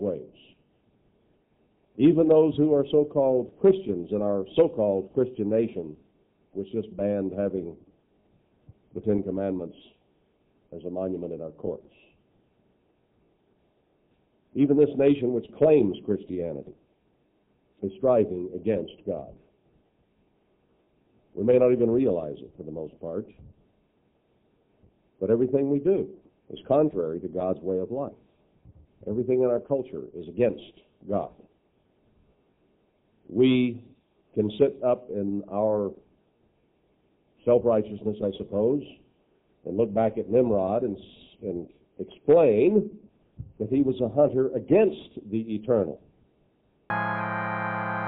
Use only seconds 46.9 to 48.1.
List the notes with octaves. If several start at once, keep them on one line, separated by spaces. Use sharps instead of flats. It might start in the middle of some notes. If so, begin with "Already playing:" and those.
Already playing: A2 F3 G#3 G#5
G5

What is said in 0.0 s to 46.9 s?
ways. Even those who are so-called Christians in our so-called Christian nation, which just banned having the Ten Commandments as a monument in our courts. Even this nation which claims Christianity is striving against God. We may not even realize it for the most part, but everything we do is contrary to God's way of life. Everything in our culture is against God. We can sit up in our self-righteousness, I suppose, and look back at Nimrod and, and explain that he was a hunter against the eternal.